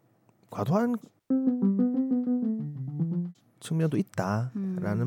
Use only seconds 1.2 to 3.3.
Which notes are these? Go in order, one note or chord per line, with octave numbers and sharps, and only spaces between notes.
C4
B3
G3
B3
C4
B3
B3
A3
D3
C3
D3
E3
F3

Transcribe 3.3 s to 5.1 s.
측면도 있다라는 음.